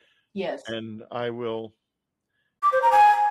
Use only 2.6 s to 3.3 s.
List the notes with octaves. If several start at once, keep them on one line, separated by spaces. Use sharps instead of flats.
D6
C5
A#5
G#5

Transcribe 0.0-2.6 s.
Yes. And I will